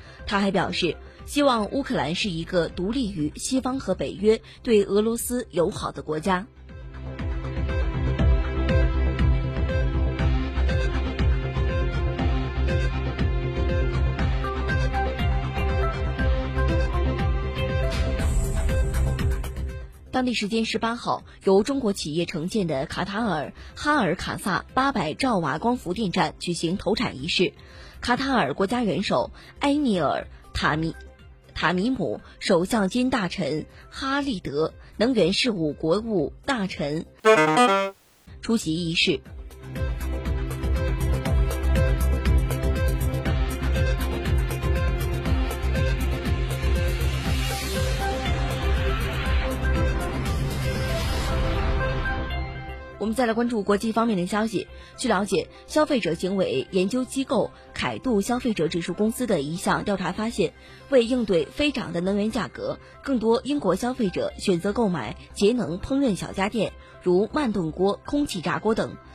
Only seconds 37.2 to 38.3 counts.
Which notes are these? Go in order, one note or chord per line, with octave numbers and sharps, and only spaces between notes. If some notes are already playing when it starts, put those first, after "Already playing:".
A3
D#3
D#3
B3
G3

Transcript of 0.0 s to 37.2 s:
他还表示，希望乌克兰是一个独立于西方和北约、对俄罗斯友好的国家。当地时间十八号，由中国企业承建的卡塔尔哈尔卡萨八百兆瓦光伏电站举行投产仪式，卡塔尔国家元首埃米尔塔米塔米姆、首相兼大臣哈利德、能源事务国务大臣